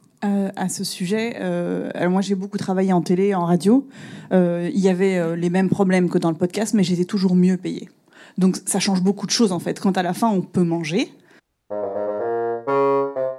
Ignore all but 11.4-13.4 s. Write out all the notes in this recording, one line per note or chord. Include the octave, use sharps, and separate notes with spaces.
G#2
G2
G#2
G#2
A#2
C#3
C3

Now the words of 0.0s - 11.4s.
Euh, à ce sujet, euh, alors moi j'ai beaucoup travaillé en télé, en radio. Euh, il y avait euh, les mêmes problèmes que dans le podcast, mais j'étais toujours mieux payée. Donc ça change beaucoup de choses en fait. Quand à la fin on peut manger,